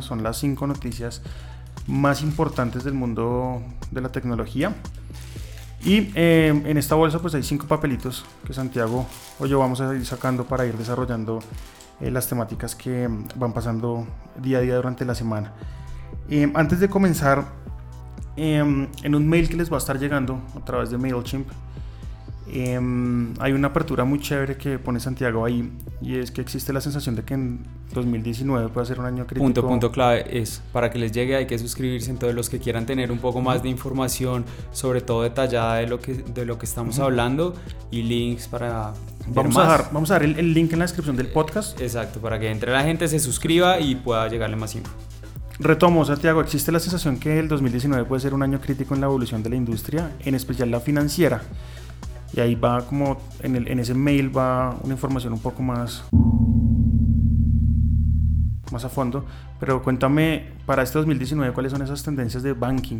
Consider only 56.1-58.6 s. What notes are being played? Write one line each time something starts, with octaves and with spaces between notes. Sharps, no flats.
D#1 A2 C3 A#3